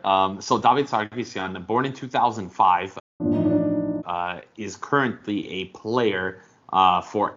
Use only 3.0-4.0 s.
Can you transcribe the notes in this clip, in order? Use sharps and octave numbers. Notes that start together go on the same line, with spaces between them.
A1 A2 F3 D4
D#4
D4